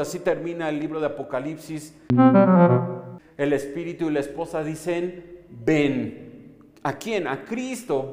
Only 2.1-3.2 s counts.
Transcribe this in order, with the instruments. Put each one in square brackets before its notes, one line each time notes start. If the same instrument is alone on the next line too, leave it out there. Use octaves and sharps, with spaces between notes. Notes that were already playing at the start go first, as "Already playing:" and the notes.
Already playing: [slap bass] B2
[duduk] C4
G3
F#3
F3
B2